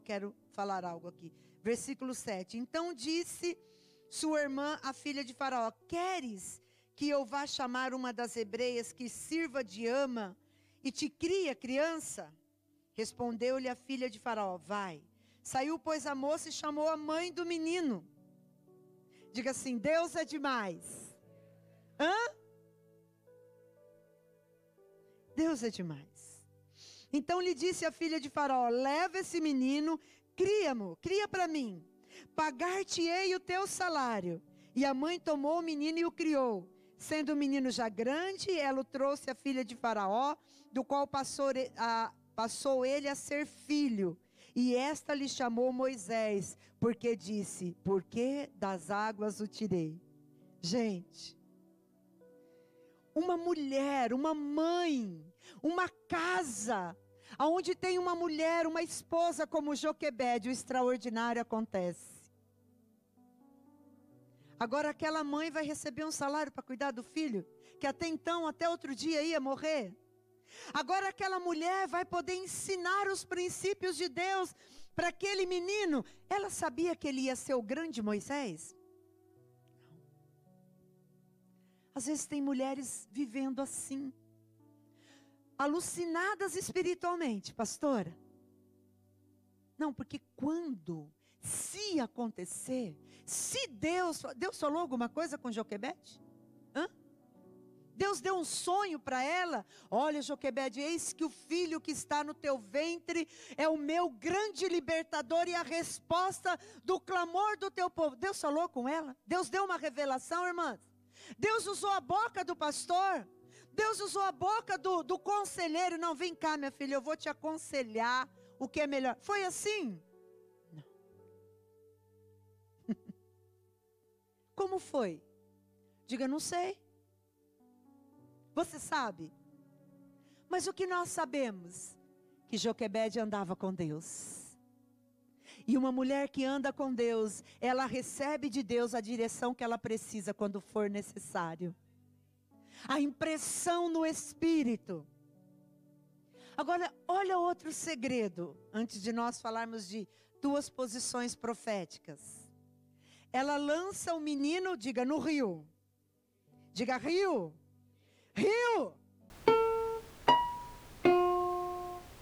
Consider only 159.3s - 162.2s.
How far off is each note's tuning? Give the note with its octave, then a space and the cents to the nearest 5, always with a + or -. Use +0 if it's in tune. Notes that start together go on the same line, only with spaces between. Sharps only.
A4 +45
B5 -40
F4 +35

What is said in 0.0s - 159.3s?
eu quero falar algo aqui. Versículo 7. Então disse sua irmã, a filha de Faraó: Queres que eu vá chamar uma das hebreias que sirva de ama e te cria criança? Respondeu-lhe a filha de Faraó: Vai. Saiu, pois, a moça e chamou a mãe do menino. Diga assim: Deus é demais. Hã? Deus é demais. Então lhe disse a filha de Faraó: Leva esse menino, cria-mo, cria para mim. Pagar-te-ei o teu salário. E a mãe tomou o menino e o criou. Sendo o menino já grande, ela o trouxe à filha de Faraó, do qual passou, a, passou ele a ser filho. E esta lhe chamou Moisés, porque disse: Porque das águas o tirei. Gente, uma mulher, uma mãe, uma casa, aonde tem uma mulher, uma esposa como Joquebede, o extraordinário acontece. Agora aquela mãe vai receber um salário para cuidar do filho, que até então, até outro dia ia morrer. Agora aquela mulher vai poder ensinar os princípios de Deus para aquele menino. Ela sabia que ele ia ser o grande Moisés? Não. Às vezes tem mulheres vivendo assim, alucinadas espiritualmente, pastora. Não, porque quando se acontecer, se Deus, Deus falou alguma coisa com Joquebede? Deus deu um sonho para ela. Olha, Joquebede, eis que o filho que está no teu ventre é o meu grande libertador e a resposta do clamor do teu povo. Deus falou com ela. Deus deu uma revelação, irmãs. Deus usou a boca do pastor. Deus usou a boca do, do conselheiro. Não, vem cá, minha filha, eu vou te aconselhar o que é melhor. Foi assim? Como foi? Diga, não sei. Você sabe? Mas o que nós sabemos? Que Joquebede andava com Deus. E uma mulher que anda com Deus, ela recebe de Deus a direção que ela precisa quando for necessário. A impressão no espírito. Agora, olha outro segredo, antes de nós falarmos de duas posições proféticas ela lança o menino, diga no rio. Diga rio. Rio.